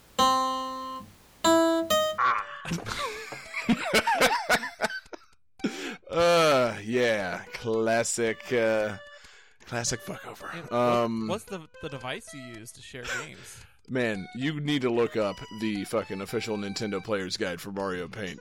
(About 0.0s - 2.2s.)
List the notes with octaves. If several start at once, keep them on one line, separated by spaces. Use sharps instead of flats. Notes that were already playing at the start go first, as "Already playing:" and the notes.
C4
E4
D#5